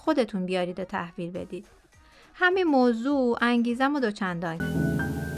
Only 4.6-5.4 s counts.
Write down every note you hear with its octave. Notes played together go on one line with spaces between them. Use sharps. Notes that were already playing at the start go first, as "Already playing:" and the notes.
Already playing: E1 F#6
D2 C#3 E3
E1 G6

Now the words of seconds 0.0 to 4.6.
خودتون بیارید و تحویل بدید. همین موضوع انگیزم و دوچندان